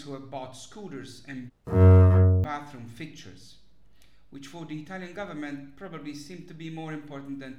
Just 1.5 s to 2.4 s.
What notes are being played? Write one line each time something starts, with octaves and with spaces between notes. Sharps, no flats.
F#2